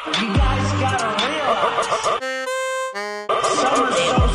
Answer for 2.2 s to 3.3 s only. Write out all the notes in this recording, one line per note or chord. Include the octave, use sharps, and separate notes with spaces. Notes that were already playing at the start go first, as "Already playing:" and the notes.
C4
C5
G#3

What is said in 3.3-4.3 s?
some are so